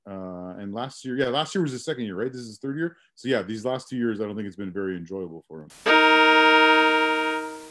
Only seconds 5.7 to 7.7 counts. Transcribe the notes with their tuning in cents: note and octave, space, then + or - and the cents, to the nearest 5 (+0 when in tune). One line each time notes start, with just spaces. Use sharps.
D#4 +20 A#4 +0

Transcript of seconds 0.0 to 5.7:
Uh, and last year, yeah, last year was his second year, right? This is his third year. So yeah, these last two years, I don't think it's been very enjoyable for him.